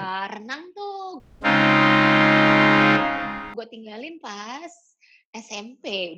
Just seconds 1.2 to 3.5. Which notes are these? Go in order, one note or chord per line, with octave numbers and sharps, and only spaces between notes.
C#3 G#3 C4 D#4 F4